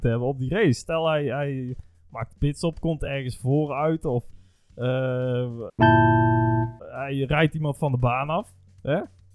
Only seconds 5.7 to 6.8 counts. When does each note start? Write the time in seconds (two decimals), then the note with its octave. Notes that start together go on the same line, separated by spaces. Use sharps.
5.79 G1 A#2 E4 A5 G6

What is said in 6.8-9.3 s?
hij rijdt iemand van de baan af. Hè?